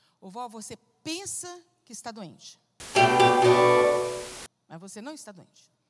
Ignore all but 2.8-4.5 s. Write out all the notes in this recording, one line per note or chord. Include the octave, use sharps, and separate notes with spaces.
B2 A3 D4 G4
G4
B2 A3 D4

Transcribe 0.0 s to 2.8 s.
"Ô vó, você pensa que está doente?"